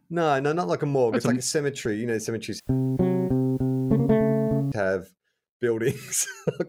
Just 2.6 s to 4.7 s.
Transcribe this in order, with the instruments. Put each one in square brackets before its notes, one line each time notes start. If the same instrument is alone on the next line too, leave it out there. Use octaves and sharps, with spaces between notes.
[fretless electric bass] C3
C3 F#3
C3
C3
C#3 A3
A#3
A3
C#3
C#3